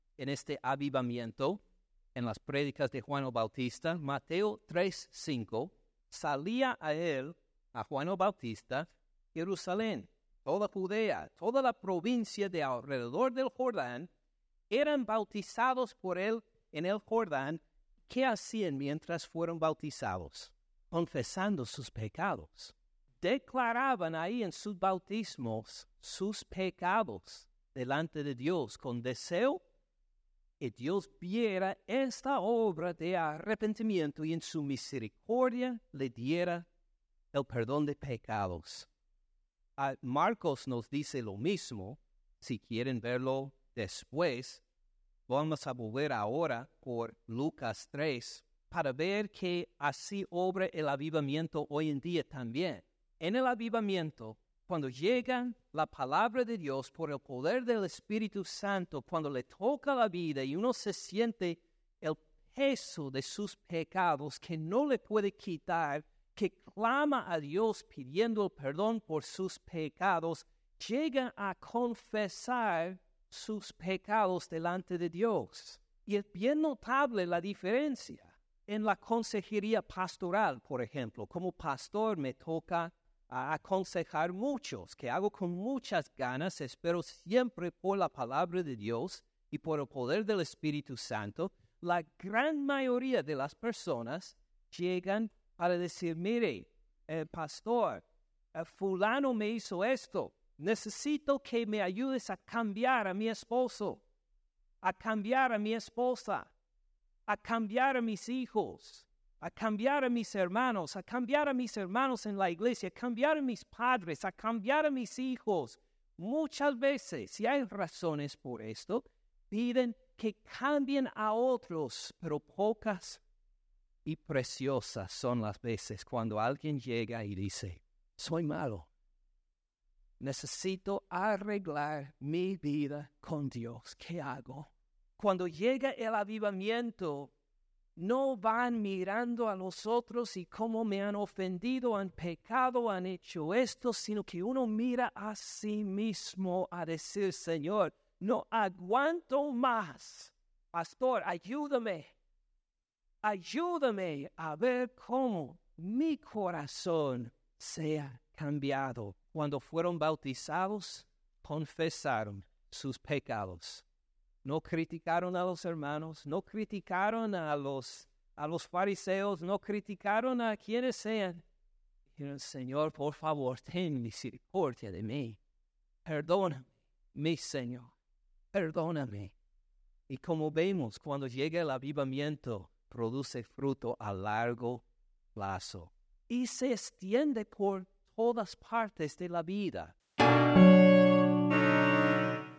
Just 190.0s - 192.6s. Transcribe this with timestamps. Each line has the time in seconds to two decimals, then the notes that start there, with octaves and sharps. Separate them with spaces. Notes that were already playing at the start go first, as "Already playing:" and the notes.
190.20 B2 D#3 A#3 D4 D#4 A4 G#5
190.56 F#3 C#5
191.51 D3 C#4 D#4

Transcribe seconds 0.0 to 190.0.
en este avivamiento, en las prédicas de Juan el Bautista, Mateo 3:5, salía a él, a Juan el Bautista, Jerusalén, toda Judea, toda la provincia de alrededor del Jordán, eran bautizados por él en el Jordán. ¿Qué hacían mientras fueron bautizados? Confesando sus pecados. Declaraban ahí en sus bautismos sus pecados delante de Dios con deseo que Dios viera esta obra de arrepentimiento y en su misericordia le diera el perdón de pecados. Ah, Marcos nos dice lo mismo, si quieren verlo después, vamos a volver ahora por Lucas 3 para ver que así obra el avivamiento hoy en día también. En el avivamiento cuando llega la palabra de Dios por el poder del Espíritu Santo, cuando le toca la vida y uno se siente el peso de sus pecados que no le puede quitar, que clama a Dios pidiendo perdón por sus pecados, llega a confesar sus pecados delante de Dios. Y es bien notable la diferencia. En la consejería pastoral, por ejemplo, como pastor me toca a aconsejar muchos, que hago con muchas ganas, espero siempre por la palabra de Dios y por el poder del Espíritu Santo, la gran mayoría de las personas llegan para decir, mire, el pastor, el fulano me hizo esto, necesito que me ayudes a cambiar a mi esposo, a cambiar a mi esposa, a cambiar a mis hijos, a cambiar a mis hermanos, a cambiar a mis hermanos en la iglesia, a cambiar a mis padres, a cambiar a mis hijos. Muchas veces, y hay razones por esto, piden que cambien a otros, pero pocas y preciosas son las veces cuando alguien llega y dice, soy malo, necesito arreglar mi vida con Dios, ¿qué hago? Cuando llega el avivamiento, no van mirando a los otros y cómo me han ofendido, han pecado, han hecho esto, sino que uno mira a sí mismo a decir, Señor, no aguanto más. Pastor, ayúdame. Ayúdame a ver cómo mi corazón sea cambiado. Cuando fueron bautizados, confesaron sus pecados no criticaron a los hermanos, no criticaron a los, a los fariseos, no criticaron a quienes sean. Señor, por favor, ten misericordia de mí. Perdóname, mi Señor, perdóname. Y como vemos, cuando llega el avivamiento, produce fruto a largo plazo. y se extiende por todas partes de la vida.